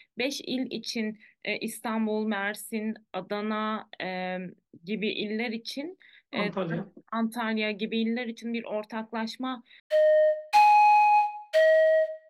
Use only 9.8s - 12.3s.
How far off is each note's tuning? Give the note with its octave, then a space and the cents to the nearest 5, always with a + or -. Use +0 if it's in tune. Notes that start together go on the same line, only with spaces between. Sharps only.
D#5 -15
G#5 +15
D#5 +35